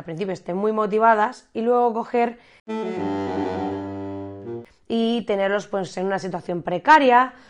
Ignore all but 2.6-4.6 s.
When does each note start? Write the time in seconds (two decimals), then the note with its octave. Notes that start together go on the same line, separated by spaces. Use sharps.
2.68 A3
2.83 F#3
2.98 G2
3.28 F#2
3.37 G2
3.45 F#2
3.57 G2
3.71 G2
4.44 A#2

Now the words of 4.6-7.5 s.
y tenerlos pues en una situación precaria